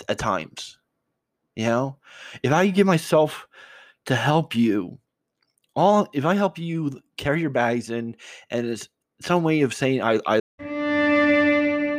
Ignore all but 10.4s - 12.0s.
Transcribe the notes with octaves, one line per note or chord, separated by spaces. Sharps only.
D4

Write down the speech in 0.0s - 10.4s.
at times. You know, if I give myself to help you, all if I help you carry your bags in, and it's some way of saying I, I